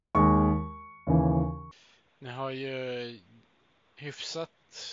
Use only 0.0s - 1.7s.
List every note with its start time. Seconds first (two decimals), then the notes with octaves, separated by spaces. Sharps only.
0.15 D#2 D#3 G#3 C#6
1.07 D#2 C#3 E3